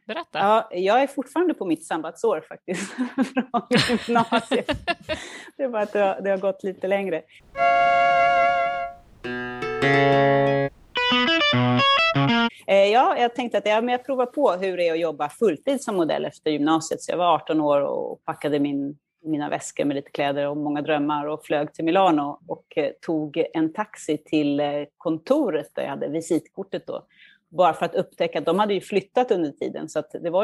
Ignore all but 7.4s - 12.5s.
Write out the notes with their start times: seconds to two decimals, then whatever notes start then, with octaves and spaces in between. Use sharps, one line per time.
7.57 C#5 F5
9.24 B2
9.62 A4
9.82 C#3
9.94 A4
10.12 A3
10.47 G#5
10.97 B4
11.12 B3
11.27 E4
11.41 D5
11.53 B2
11.79 C#5
11.99 E5
12.15 C#3
12.29 A#3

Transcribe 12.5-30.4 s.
Eh, ja, jag tänkte att ja, men jag provar på hur det är att jobba fulltid som modell efter gymnasiet. Så jag var 18 år och packade min, mina väskor med lite kläder och många drömmar och flög till Milano och eh, tog en taxi till eh, kontoret där jag hade visitkortet då. Bara för att upptäcka att de hade ju flyttat under tiden så att det var